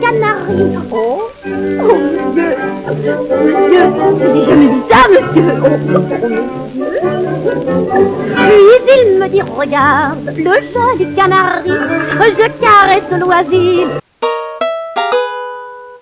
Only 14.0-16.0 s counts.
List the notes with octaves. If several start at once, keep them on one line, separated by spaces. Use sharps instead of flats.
A#4 C#5 D#5
E5
G4 G#4 F5 A#5
G#4 B4 D#6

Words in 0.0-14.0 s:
canari. Oh, oh, monsieur, monsieur, si je me dis ça, monsieur, oh, oh, monsieur. Puis il me dit regarde le joli canari, je caresse l'oisille